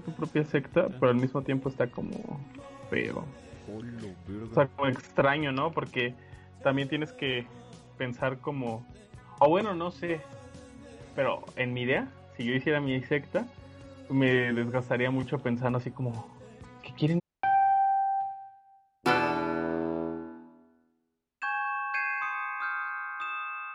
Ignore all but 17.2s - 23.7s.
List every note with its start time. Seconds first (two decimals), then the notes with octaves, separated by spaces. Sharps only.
17.43 G5
19.06 E2 B2 B3 D4 A4
21.42 G#5 C#6 G6 G#6 E7
21.94 G6 G#6 C7 C#7 D#7 E7
22.21 C6 D#6 C#7
22.60 D#6 F6 G6
23.20 D#6 E7